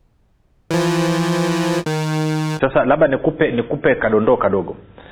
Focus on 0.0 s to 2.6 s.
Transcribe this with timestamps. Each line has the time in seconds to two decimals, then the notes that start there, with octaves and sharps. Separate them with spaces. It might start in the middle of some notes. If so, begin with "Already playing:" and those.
0.71 E3 F3
1.86 D#3